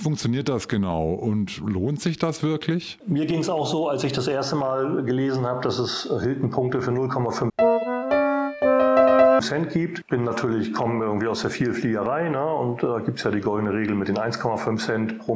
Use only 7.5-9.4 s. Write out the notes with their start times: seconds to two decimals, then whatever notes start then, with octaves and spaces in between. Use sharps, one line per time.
7.59 A#3 E5
7.80 A#3
7.84 B3
8.02 C4
8.10 C#4 D5
8.62 C4 D5
8.80 D#5
8.97 E5
9.07 D#5
9.19 E5